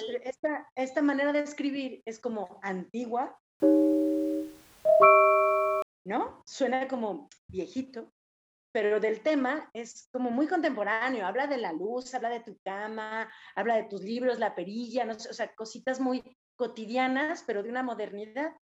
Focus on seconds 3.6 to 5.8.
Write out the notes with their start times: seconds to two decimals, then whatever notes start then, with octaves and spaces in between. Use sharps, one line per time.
3.62 D#4 G4 C#5
4.85 D#5 E5
5.00 G4 D#5 C#6 E6 D7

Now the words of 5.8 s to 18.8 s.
¿no? Suena como viejito, pero del tema es como muy contemporáneo, habla de la luz, habla de tu cama, habla de tus libros, la perilla, no sé, o sea, cositas muy cotidianas, pero de una modernidad